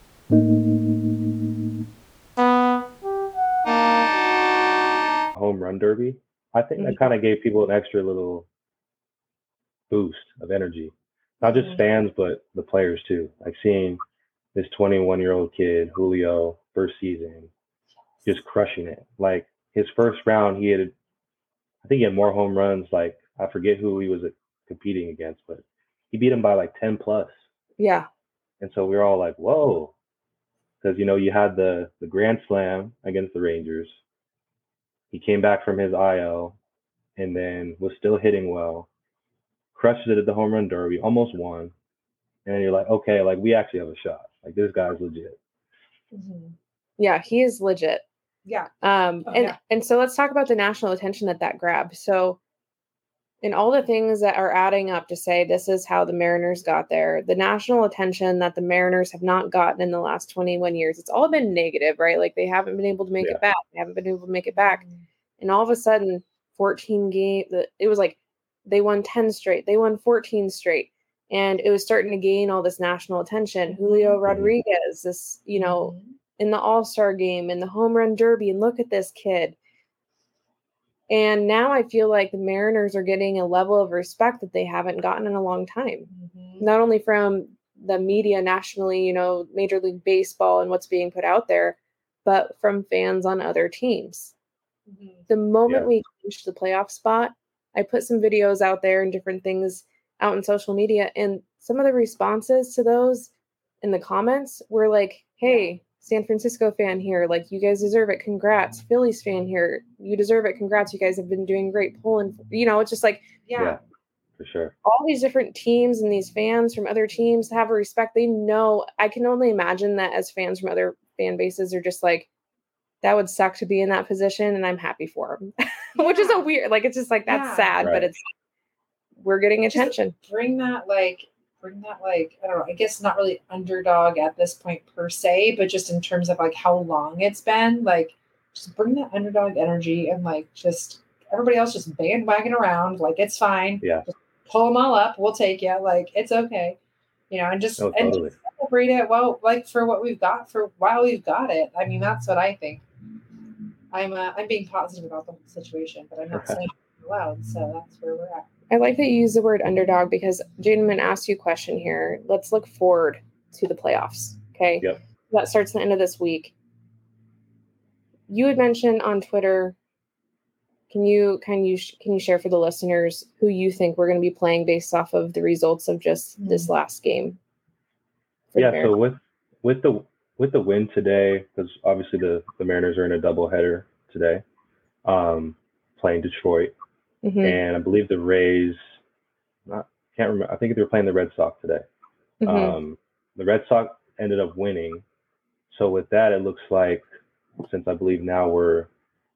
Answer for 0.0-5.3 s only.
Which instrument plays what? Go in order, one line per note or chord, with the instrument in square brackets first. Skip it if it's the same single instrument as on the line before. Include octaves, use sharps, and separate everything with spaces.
[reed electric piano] A2 A3 A#3 D#4
[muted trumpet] B3
[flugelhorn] G4
F#5
[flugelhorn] A#3 [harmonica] D#4 A5 D6
[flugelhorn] F#4